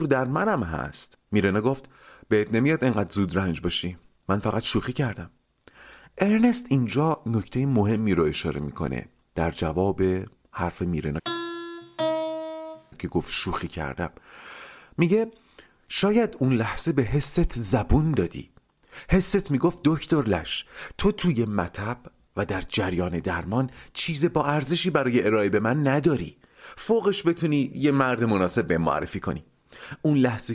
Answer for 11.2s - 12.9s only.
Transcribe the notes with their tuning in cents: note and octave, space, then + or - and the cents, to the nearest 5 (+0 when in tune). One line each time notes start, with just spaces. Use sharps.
F4 -45
D#4 +40